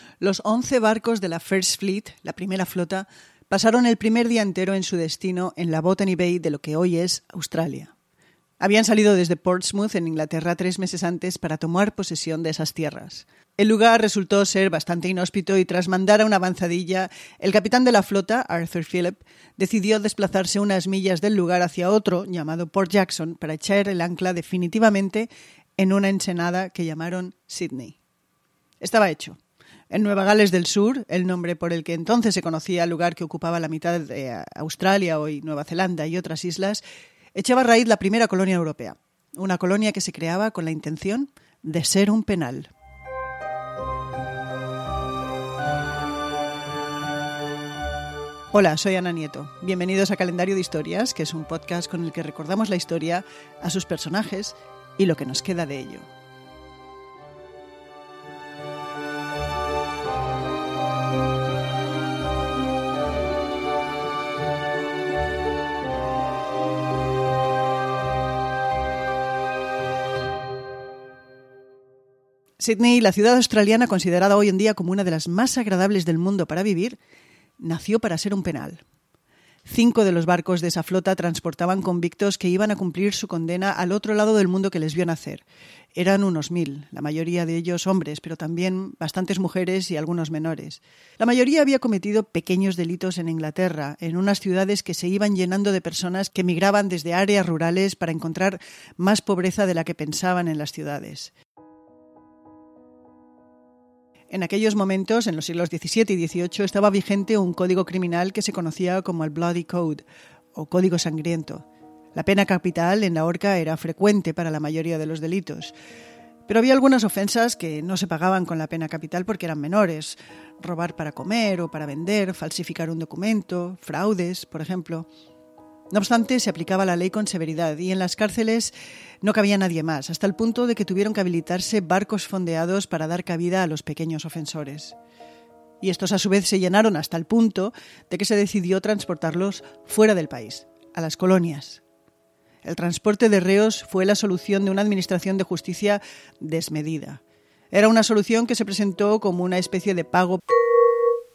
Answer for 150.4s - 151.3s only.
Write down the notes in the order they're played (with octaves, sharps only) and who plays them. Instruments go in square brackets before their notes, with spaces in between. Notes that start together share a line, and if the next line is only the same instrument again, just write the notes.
[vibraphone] A#4 B4 C#6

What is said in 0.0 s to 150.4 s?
los 11 barcos de la First Fleet, la primera flota, pasaron el primer día entero en su destino en la Botany Bay de lo que hoy es Australia. Habían salido desde Portsmouth, en Inglaterra, tres meses antes para tomar posesión de esas tierras. El lugar resultó ser bastante inhóspito y tras mandar a una avanzadilla, el capitán de la flota, Arthur Phillip, decidió desplazarse unas millas del lugar hacia otro, llamado Port Jackson, para echar el ancla definitivamente en una ensenada que llamaron Sydney. Estaba hecho. En Nueva Gales del Sur, el nombre por el que entonces se conocía el lugar que ocupaba la mitad de Australia, hoy Nueva Zelanda y otras islas, echaba raíz la primera colonia europea, una colonia que se creaba con la intención de ser un penal. Hola, soy Ana Nieto. Bienvenidos a Calendario de Historias, que es un podcast con el que recordamos la historia, a sus personajes y lo que nos queda de ello. Sydney, la ciudad australiana considerada hoy en día como una de las más agradables del mundo para vivir, nació para ser un penal. Cinco de los barcos de esa flota transportaban convictos que iban a cumplir su condena al otro lado del mundo que les vio nacer. Eran unos mil, la mayoría de ellos hombres, pero también bastantes mujeres y algunos menores. La mayoría había cometido pequeños delitos en Inglaterra, en unas ciudades que se iban llenando de personas que migraban desde áreas rurales para encontrar más pobreza de la que pensaban en las ciudades. En aquellos momentos, en los siglos XVII y XVIII, estaba vigente un código criminal que se conocía como el Bloody Code, o Código Sangriento. La pena capital en la horca era frecuente para la mayoría de los delitos. Pero había algunas ofensas que no se pagaban con la pena capital porque eran menores. Robar para comer o para vender, falsificar un documento, fraudes, por ejemplo. No obstante, se aplicaba la ley con severidad y en las cárceles no cabía nadie más, hasta el punto de que tuvieron que habilitarse barcos fondeados para dar cabida a los pequeños ofensores. Y estos a su vez se llenaron hasta el punto de que se decidió transportarlos fuera del país, a las colonias. El transporte de reos fue la solución de una administración de justicia desmedida. Era una solución que se presentó como una especie de pago